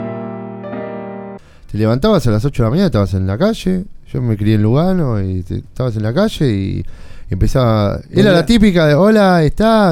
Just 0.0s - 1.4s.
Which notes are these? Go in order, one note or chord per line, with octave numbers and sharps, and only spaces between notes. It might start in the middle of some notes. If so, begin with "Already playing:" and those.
Already playing: A#2 G3 A#3 E5
D5
G3 A#3 D#5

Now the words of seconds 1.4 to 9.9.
Te levantabas a las 8 de la mañana, estabas en la calle. Yo me crié en Lugano y te- estabas en la calle y empezaba... Era la típica de, hola, ¿está?